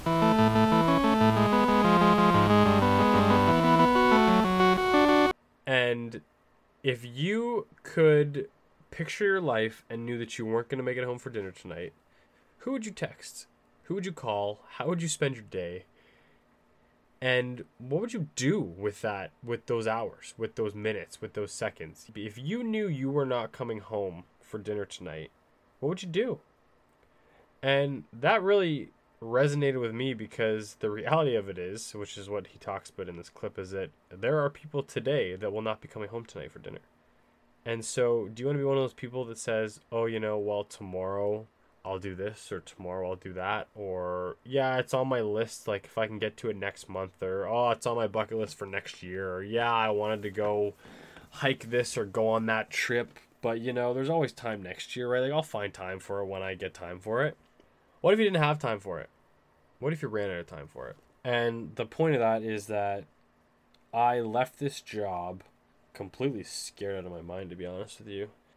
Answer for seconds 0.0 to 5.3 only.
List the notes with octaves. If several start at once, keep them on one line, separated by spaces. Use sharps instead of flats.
E3
A3
A2
A3
E3
C#4
A3
A2
G#3
B3
G#3
F3
G#3
F3
G#2
G#3
G2
B3
G#3
G2
B3
E3
B3
B3
F#4
A3
F#3
F#3
F#4
F#4
D4
F#4